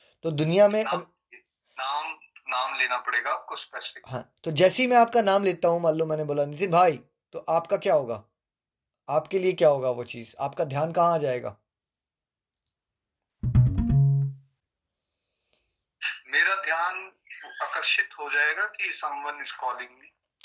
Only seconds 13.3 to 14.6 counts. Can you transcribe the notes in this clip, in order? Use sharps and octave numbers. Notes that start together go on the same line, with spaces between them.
B2
B2
F#2
A#3
C#3